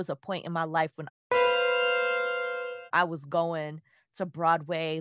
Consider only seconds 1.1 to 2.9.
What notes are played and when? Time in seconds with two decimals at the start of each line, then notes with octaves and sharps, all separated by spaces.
1.32 B4 C5 F5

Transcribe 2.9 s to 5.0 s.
I was going to Broadway,